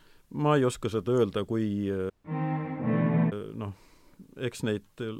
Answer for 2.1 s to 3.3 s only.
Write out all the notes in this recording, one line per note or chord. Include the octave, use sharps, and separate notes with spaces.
D#3 C4
B2 D3 E3 A3